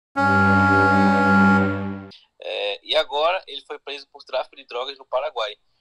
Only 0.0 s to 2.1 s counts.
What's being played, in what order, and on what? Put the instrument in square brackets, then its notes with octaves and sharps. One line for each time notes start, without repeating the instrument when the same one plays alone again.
[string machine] G2 [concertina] C#4